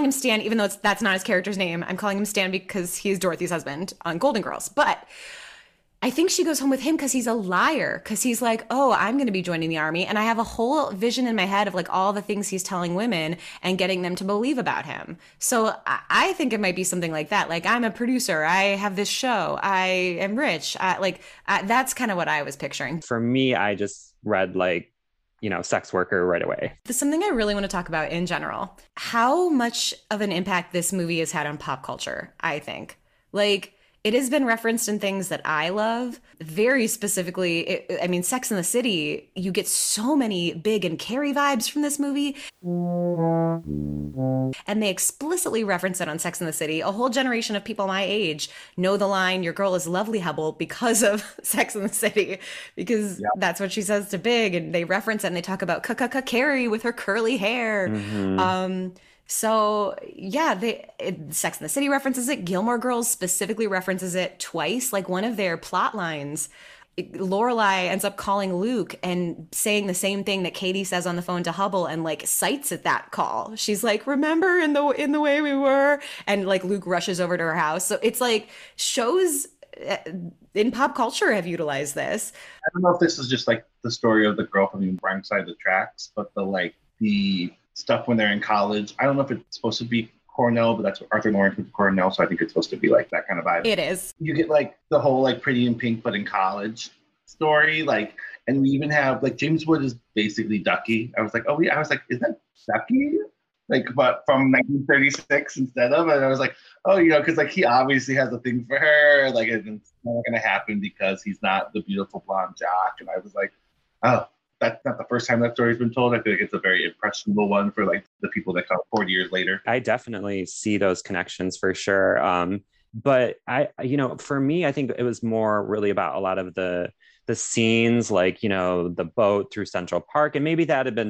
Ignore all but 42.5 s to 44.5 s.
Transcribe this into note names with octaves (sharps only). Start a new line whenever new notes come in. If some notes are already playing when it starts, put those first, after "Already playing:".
F3
E3
D2
C3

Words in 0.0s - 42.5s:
him Stan, even though that's not his character's name. I'm calling him Stan because he's Dorothy's husband on Golden Girls. But I think she goes home with him because he's a liar. Because he's like, oh, I'm going to be joining the army. And I have a whole vision in my head of like all the things he's telling women and getting them to believe about him. So I, think it might be something like that. Like, I'm a producer. I have this show. I am rich. I, like, I, that's kind of what I was picturing. For me, I just read like, you know, sex worker right away. There's something I really want to talk about in general. How much of an impact this movie has had on pop culture, I think. Like, it has been referenced in things that I love. Very specifically, it, I mean, Sex in the City, you get so many big and Carrie vibes from this movie,